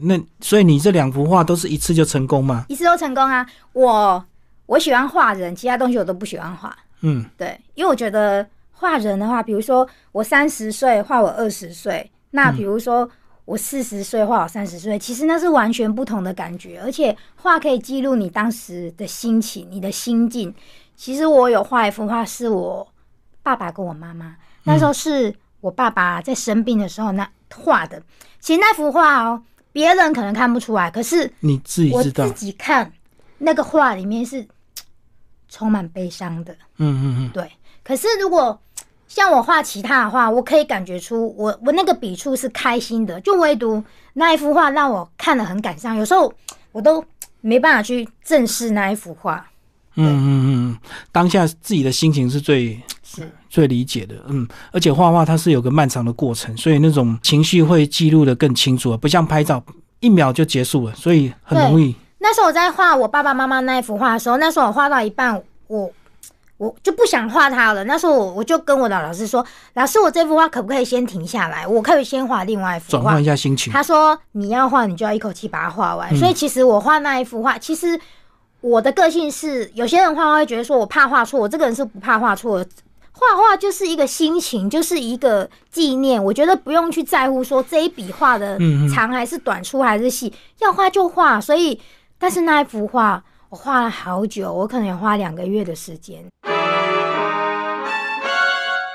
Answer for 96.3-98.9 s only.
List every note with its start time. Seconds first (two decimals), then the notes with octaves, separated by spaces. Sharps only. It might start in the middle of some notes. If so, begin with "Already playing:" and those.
96.46 E3 F#3 G#4 D5 E5
97.12 G#3 D#4
97.82 C#4 A5
98.21 C#5 F5 F#5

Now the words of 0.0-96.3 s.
那所以你这两幅画都是一次就成功吗？一次都成功啊！我我喜欢画人，其他东西我都不喜欢画。嗯，对，因为我觉得画人的话，比如说我三十岁画我二十岁，那比如说我四十岁画我三十岁，其实那是完全不同的感觉，而且画可以记录你当时的心情、你的心境。其实我有画一幅画，是我爸爸跟我妈妈那时候是我爸爸在生病的时候那画的。其实那幅画哦，别人可能看不出来，可是你自己我知道自，己看那个画里面是充满悲伤的。嗯嗯嗯，对。可是如果像我画其他的画，我可以感觉出我我那个笔触是开心的，就唯独那一幅画让我看了很感伤，有时候我都没办法去正视那一幅画。嗯嗯嗯，当下自己的心情是最是最理解的，嗯，而且画画它是有个漫长的过程，所以那种情绪会记录的更清楚，不像拍照一秒就结束了，所以很容易。那时候我在画我爸爸妈妈那一幅画的时候，那时候我画到一半，我我就不想画它了。那时候我我就跟我的老师说：“老师，我这幅画可不可以先停下来？我可以先画另外一幅，转换一下心情。”他说：“你要画，你就要一口气把它画完。”所以其实我画那一幅画，其实。我的个性是，有些人画画会觉得说我怕画错，我这个人是不怕画错。画画就是一个心情，就是一个纪念。我觉得不用去在乎说这一笔画的长还是短、粗还是细，要画就画。所以，但是那一幅画我画了好久，我可能也花两个月的时间。